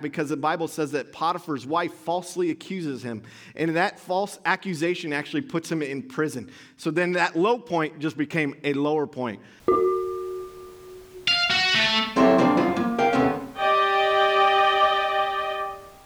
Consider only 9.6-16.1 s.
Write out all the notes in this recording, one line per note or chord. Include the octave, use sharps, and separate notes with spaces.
F#4
F5
F#4
A3
F#3 C4 E4 G4 A4 C#5
F3 A#3 C4 D4 A#5 B5
F#2 F3 F4 B5
A#3
G#4 A#4 F5 G5
D#2 C3 A3 B3 C#4
G4 D5 D#5 G5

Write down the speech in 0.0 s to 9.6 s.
because the Bible says that Potiphar's wife falsely accuses him. And that false accusation actually puts him in prison. So then that low point just became a lower point.